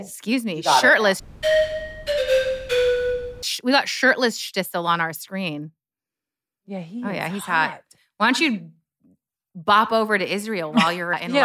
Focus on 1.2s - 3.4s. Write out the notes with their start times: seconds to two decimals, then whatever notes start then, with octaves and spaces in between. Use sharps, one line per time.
1.43 D#5
2.07 D5
2.17 C5
2.28 C5
2.70 B4